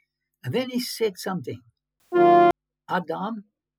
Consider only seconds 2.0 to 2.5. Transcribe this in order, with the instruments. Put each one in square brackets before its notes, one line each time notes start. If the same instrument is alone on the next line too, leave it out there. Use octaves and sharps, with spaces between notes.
[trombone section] D#3 F#3 A#3 F4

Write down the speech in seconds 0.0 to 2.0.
And then he said something